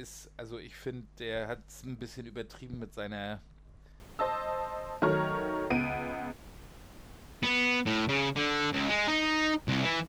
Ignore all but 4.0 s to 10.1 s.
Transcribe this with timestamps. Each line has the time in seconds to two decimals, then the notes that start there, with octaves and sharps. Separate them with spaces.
4.19 C5 D#5 A5 E6
5.02 D#3 F#3 A3 C#5 A#5 F6
5.70 C#2 B3 D7 D#7
7.43 B3
7.86 A2
8.09 C#3
8.37 D3
8.73 C#2
8.89 G#3
9.08 D#4
9.68 C2
9.83 E3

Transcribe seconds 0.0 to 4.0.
ist, also ich finde, der hat es ein bisschen übertrieben mit seiner